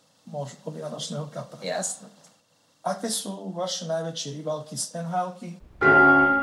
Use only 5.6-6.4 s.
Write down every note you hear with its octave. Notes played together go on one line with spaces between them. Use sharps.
D2 C#4 F#4 F6 B6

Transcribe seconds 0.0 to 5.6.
Môžu od Vianočného kapra. Jasné. Aké sú vaše najväčšie rivalky z nhl